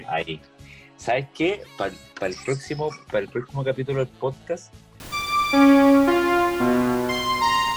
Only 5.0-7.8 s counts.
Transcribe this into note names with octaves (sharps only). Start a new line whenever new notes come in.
D6
C#4
F4
B2
C6
A#5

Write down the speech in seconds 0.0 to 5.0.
ahí. ¿Sabes qué? Para el próximo, para el próximo capítulo del podcast,